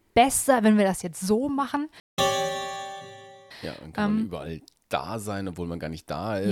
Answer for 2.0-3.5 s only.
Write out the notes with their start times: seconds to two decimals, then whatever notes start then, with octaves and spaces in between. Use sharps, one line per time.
2.18 G4 C#5 D5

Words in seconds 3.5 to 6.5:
Ja, dann kann man überall da sein, obwohl man gar nicht da ist.